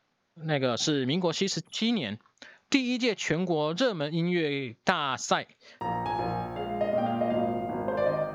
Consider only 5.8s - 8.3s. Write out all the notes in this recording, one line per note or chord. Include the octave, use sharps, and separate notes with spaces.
A#1 A#5
G#5
A#1
G#3 F5
D#5
A#2 G5
F5
D#5
G#1 F5
G#1
C5
D5
D#3 D#5